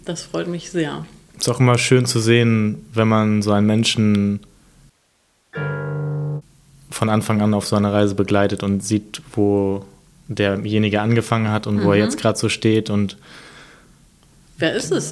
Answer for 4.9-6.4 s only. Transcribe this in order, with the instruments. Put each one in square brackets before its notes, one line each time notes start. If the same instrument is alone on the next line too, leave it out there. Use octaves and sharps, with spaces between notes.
[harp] G1 D3 A#4 G#6 A6